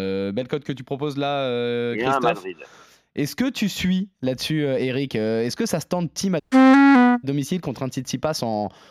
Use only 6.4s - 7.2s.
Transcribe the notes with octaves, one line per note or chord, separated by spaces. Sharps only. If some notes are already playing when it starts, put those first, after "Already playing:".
C4
C#4
B3